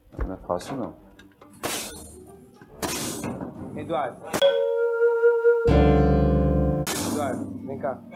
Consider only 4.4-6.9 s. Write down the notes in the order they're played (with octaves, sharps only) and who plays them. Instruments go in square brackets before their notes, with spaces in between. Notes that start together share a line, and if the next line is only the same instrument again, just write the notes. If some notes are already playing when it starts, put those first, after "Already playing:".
[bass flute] A#4 [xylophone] C#5
[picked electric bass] C#2 [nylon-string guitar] D3 F3 D4 [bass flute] G3